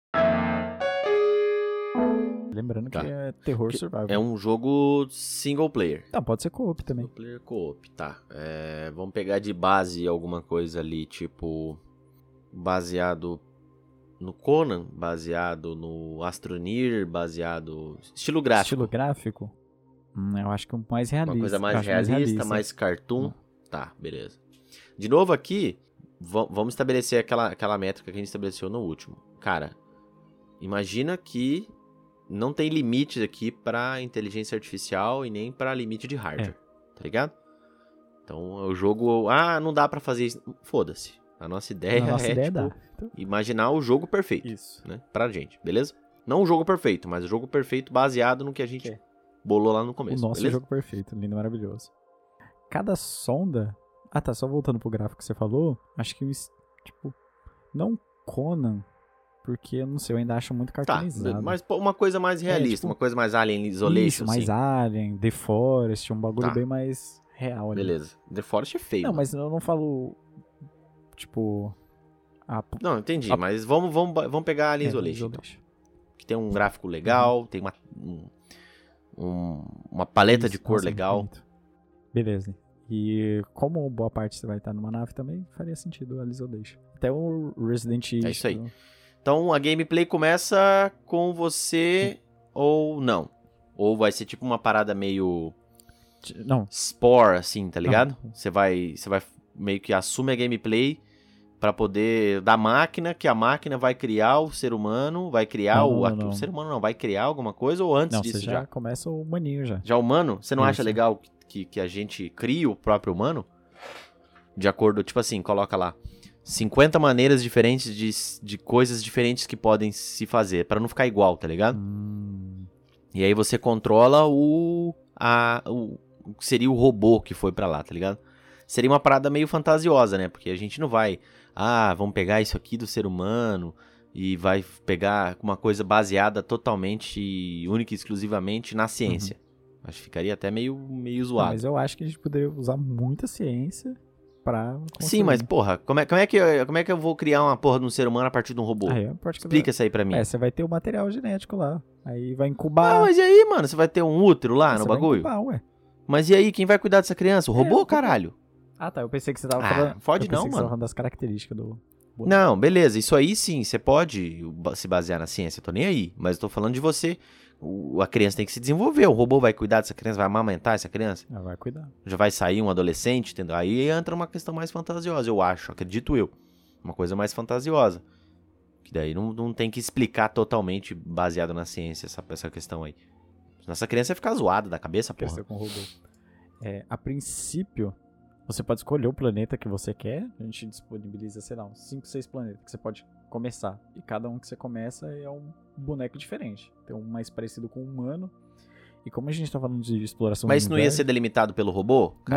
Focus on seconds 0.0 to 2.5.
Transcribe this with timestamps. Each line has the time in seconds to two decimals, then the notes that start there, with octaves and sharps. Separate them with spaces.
0.14 F2 D#3 A#3 E5 G#6
0.80 C#5 F#5
1.03 G#4 D5
1.95 A3 B3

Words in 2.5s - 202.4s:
lembrando Tá. que é terror Que survival. É um jogo single player. Tá, pode ser co-op também. Single player co-op, tá. É, vamos pegar de base alguma coisa ali, tipo. Baseado no Conan, baseado no Astronir, baseado. Estilo gráfico. Estilo gráfico? Hum, eu acho que um mais realista. Uma coisa mais acho realista, mais, cartoon. Tá, beleza. De novo aqui, va- vamos estabelecer aquela, aquela métrica que a gente estabeleceu no último. Cara, imagina que não tem limite aqui pra inteligência artificial e nem pra limite de hardware, tá ligado? Então, o jogo, ah, não dá pra fazer isso. Foda-se. A nossa ideia A nossa é, ideia tipo. Então, imaginar o jogo perfeito isso. né? Pra gente, beleza? Não o jogo perfeito, mas o jogo perfeito baseado no que a gente É. bolou lá no O começo, nosso beleza? jogo perfeito, lindo, maravilhoso. Cada sonda. Ah, tá. Só voltando pro gráfico que você falou. Acho que, o tipo, não Conan, porque eu não sei, eu ainda acho muito Tá, cartoonizado. mas pô, uma coisa mais realista, tipo, uma coisa mais Alien Isolation, Isso, mais assim. Alien, The Forest, um bagulho Tá. bem mais real ali. Beleza. The Forest é feio. Não, mano. mas eu não falo, tipo... A, Não, entendi, a- mas vamos, vamos, vamos pegar Alien é, Isolation, então. Que tem um gráfico legal, tem uma, um- um- uma paleta de Isso, cor nossa, legal. Beleza. E como boa parte você vai estar numa nave também, faria sentido a Isolation. Até o Resident Evil. É isso aí. Então a gameplay começa com você ou não. Ou vai ser tipo uma parada meio Não, Spore, assim, tá ligado? Você vai, você vai meio que assume a gameplay pra poder da máquina, que a máquina vai criar o ser humano, vai criar Não, o, não, não. o ser humano não vai criar alguma coisa ou antes não disso você já? já, começa o maninho já. Já o humano, você não acha Isso. legal que, que a gente crie o próprio humano? De acordo, tipo assim, coloca lá 50 maneiras diferentes de, de coisas diferentes que podem se fazer, pra não ficar igual, tá ligado? Hum, E aí você controla o, a, o o que seria o robô que foi pra lá, tá ligado? Seria uma parada meio fantasiosa, né? Porque a gente não vai, ah, vamos pegar isso aqui do ser humano e vai pegar uma coisa baseada totalmente, única e exclusivamente na ciência. Acho que ficaria até meio, meio zoado. mas eu acho que a gente poderia usar muita ciência pra. Sim, mas porra, como é, como, é que, eu- como é que eu vou criar uma porra de um ser humano a partir de um robô? Aí, a parte que Explica isso aí pra mim. É, você vai ter o material genético lá. Aí vai Ah, incubar. mas e aí, mano? Você vai ter um útero lá você no vai bagulho? incubar, ué. Mas e aí, quem vai cuidar dessa criança? O É, robô, eu- caralho? Ah, tá. Eu pensei que você tava Ah, falando. pensei não, mano. falando das características do. Não, beleza, isso aí sim, você pode se basear na ciência, eu tô nem aí, mas eu tô falando de você, o- a criança tem que se desenvolver, o robô vai cuidar dessa criança, vai amamentar essa criança, Ah, vai cuidar. já vai sair um adolescente, entendeu? Aí entra uma questão mais fantasiosa, eu acho, acredito eu, uma coisa mais fantasiosa, que daí não, não tem que explicar totalmente baseado na ciência essa, essa questão aí. Senão essa criança ia ficar zoada da cabeça, porra. Com robô. É, a princípio, você pode escolher o planeta que você quer. A gente disponibiliza, sei lá, uns 5, 6 planetas que você pode começar. E cada um que você começa é um boneco diferente. Tem um mais parecido com um humano. E como a gente tá falando de exploração Mas isso não ia ser delimitado pelo robô? Não,